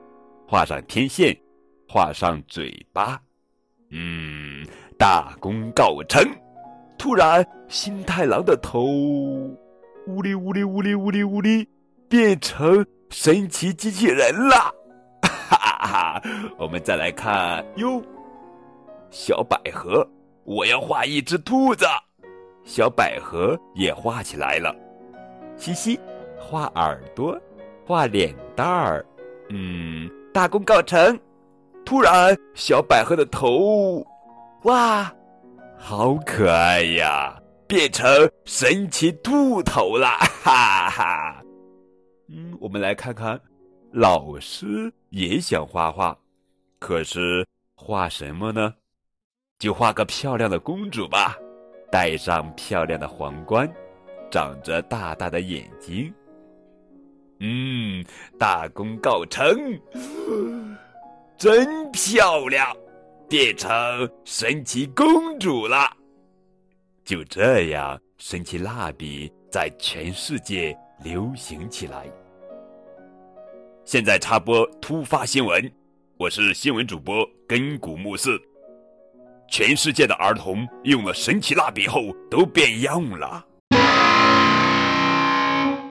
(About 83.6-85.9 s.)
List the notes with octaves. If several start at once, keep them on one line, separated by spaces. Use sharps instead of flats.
C#4 B4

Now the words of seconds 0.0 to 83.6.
画上天线，画上嘴巴，嗯，大功告成。突然，新太郎的头呜哩呜哩呜哩呜哩呜哩，变成神奇机器人了！哈哈，我们再来看哟，小百合，我要画一只兔子，小百合也画起来了。嘻嘻，画耳朵，画脸蛋儿，嗯，大功告成。突然，小百合的头，哇！好可爱呀！变成神奇兔头了，哈哈。嗯，我们来看看，老师也想画画，可是画什么呢？就画个漂亮的公主吧，戴上漂亮的皇冠，长着大大的眼睛。嗯，大功告成，真漂亮。变成神奇公主了，就这样，神奇蜡笔在全世界流行起来。现在插播突发新闻，我是新闻主播根古木寺。全世界的儿童用了神奇蜡笔后都变样了，